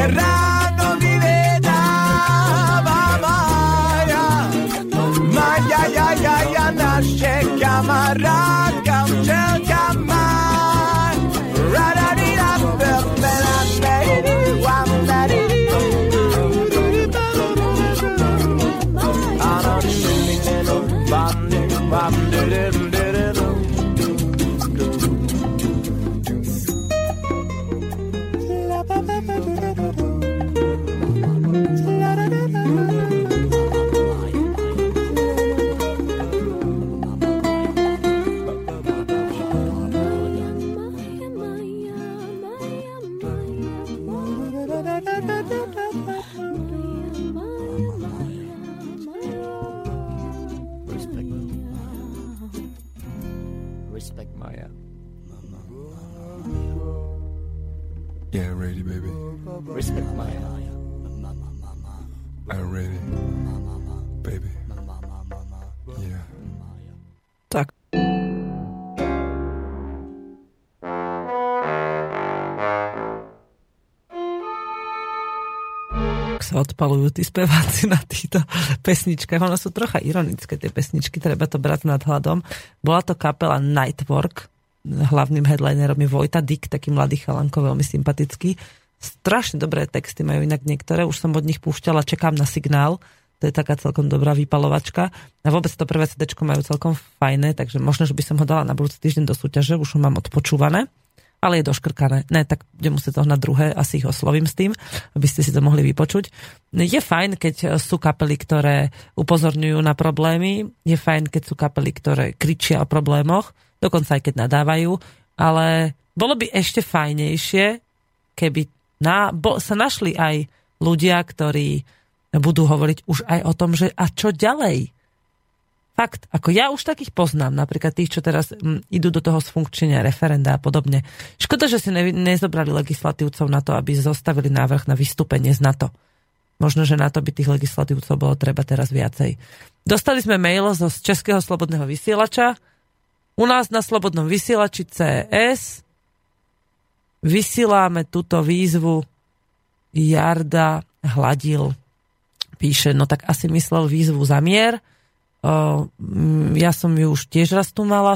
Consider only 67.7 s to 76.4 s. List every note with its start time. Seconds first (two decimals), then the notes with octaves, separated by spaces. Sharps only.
67.93 G1 E3 F#3 C4 A4 F#5
68.98 C#2 G3 C#4 F4
70.82 F2
71.24 B3
71.62 D#2
72.10 G1
72.57 G#2
72.93 A1
74.11 F4
74.43 A4 D#6
75.91 G1 A3 G#4 A#4 D5